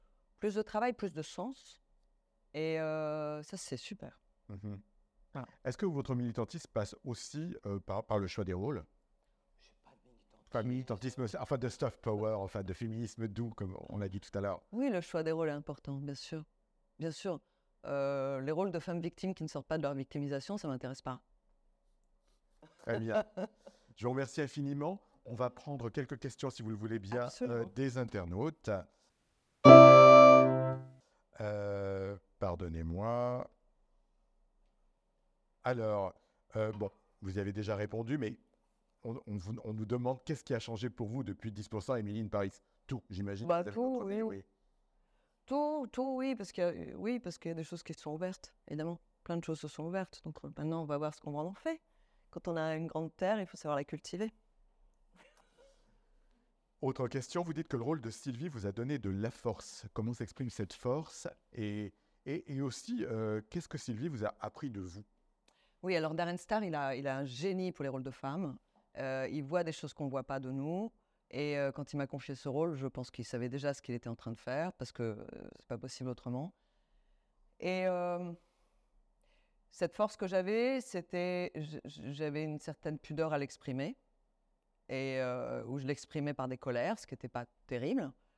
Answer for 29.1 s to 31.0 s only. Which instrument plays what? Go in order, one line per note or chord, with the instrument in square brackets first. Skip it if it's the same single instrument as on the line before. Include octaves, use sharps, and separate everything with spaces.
[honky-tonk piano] C3 E4 [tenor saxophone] D5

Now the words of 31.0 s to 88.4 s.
Euh, Pardonnez-moi. Alors, euh, bon, vous y avez déjà répondu, mais on, on vous- on nous demande qu'est-ce qui a changé pour vous depuis 10% Émilie Paris? Tout, j'imagine. Bah, tout, avis, oui, Tout, tout, oui, parce qu'il y, a- oui, parce qu'il y a des choses qui sont ouvertes, évidemment. Plein de choses se sont ouvertes. Donc euh, maintenant, on va voir ce qu'on en fait. Quand on a une grande terre, il faut savoir la cultiver. Autre question, vous dites que le rôle de Sylvie vous a donné de la force. Comment s'exprime cette force? Et, et, et aussi, euh, qu'est-ce que Sylvie vous a appris de vous? Oui, alors Darren Star, il a, il a un génie pour les rôles de femmes. Euh, il voit des choses qu'on ne voit pas de nous. Et euh, quand il m'a confié ce rôle, je pense qu'il savait déjà ce qu'il était en train de faire, parce que euh, c'est pas possible autrement. Et euh, cette force que j'avais, c'était j'avais une certaine pudeur à l'exprimer, et où je l'exprimais par des colères, ce qui n'était pas terrible.